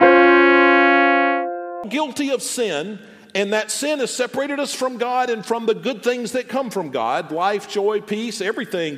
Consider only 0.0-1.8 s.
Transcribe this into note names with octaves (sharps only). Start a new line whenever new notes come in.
C#4 F4 C5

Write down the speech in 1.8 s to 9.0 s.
guilty of sin and that sin has separated us from God and from the good things that come from God life, joy, peace, everything